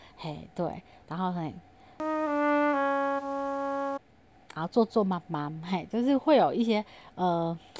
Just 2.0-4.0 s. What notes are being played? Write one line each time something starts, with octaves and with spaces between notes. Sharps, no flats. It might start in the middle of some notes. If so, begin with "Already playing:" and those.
Already playing: D#4
D4
C#4
C#4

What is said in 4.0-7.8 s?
然后做做妈妈，嘿，就是会有一些呃。